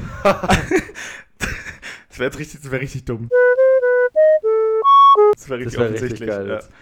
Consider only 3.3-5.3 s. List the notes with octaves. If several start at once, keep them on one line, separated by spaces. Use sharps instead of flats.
B4
C5
B4
D#5
A4
C#6
G#4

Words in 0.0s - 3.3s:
das wäre richtig, wär richtig dumm.